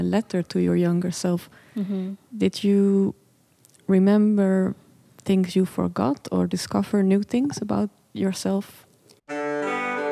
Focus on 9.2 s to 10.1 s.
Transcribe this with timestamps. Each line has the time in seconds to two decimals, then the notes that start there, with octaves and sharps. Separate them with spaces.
9.29 D3
9.62 G3 B3
9.95 D3